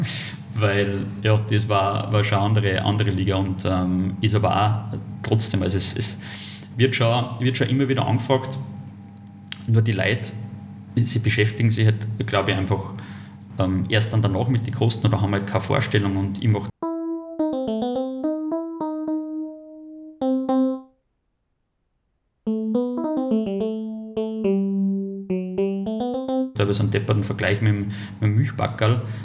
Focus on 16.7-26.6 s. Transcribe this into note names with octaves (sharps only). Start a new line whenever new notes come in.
E4
D#4
C4
A3
B3
C4
D#4
E4
D#4
D#4
C4
C4
A3
B3
E4
D#4
C4
A3
G3
A3
A3
G3
F#3
G3
A3
B3
C4
C4